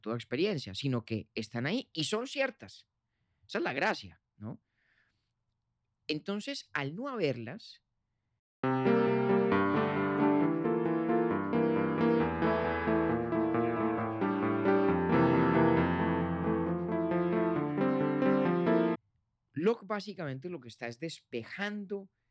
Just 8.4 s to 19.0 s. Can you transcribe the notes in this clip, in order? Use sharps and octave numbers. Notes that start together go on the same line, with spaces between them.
C3
G3 A#3
C3
G3 A#3
G2
D3 A3 D4 G4
G2
D3 A3 D4 G4
E3
A#3 F4 A4
E3
A#3 F4 A4
G2
E3 A#3
G2
E3 A#3
E2
E3 A3 E4
E2
E3 A3 E4
A#2
A3 E4
A#2
A3 E4
A2
G3 D4 G4
A2
G3 D4 G4
F2
C3 E3 A#3
F2
C3 E3 A#3
F2
E3 A3
F2
E3 A3
F3
A3 E4
F3
A3 E4
D3
G3 C4
D3
G3 C4
F3
A#3 E4 A4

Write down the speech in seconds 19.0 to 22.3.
Locke básicamente lo que está es despejando